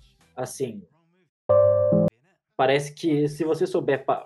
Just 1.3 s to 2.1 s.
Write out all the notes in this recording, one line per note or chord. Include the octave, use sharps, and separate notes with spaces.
G#2 C5 D5
E3 G#3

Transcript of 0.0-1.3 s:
assim,